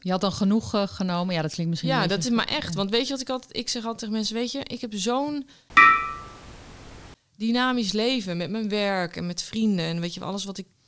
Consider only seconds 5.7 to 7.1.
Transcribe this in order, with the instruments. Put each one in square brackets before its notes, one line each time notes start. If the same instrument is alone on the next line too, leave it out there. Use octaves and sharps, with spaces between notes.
[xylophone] D6 E6 A#6 B6 D7 D#7